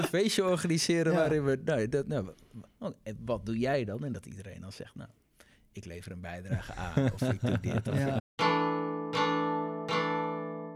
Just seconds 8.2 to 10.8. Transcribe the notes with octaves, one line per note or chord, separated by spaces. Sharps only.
E3 A3 D4
E3 A3 D4
E3 A3 D4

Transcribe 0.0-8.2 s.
feestje organiseren Ja. waarin we... Nou, dat, nou, wat, en wat doe jij dan? En dat iedereen dan zegt, nou, ik lever een bijdrage aan. Of ik doe dit. Of Ja. ik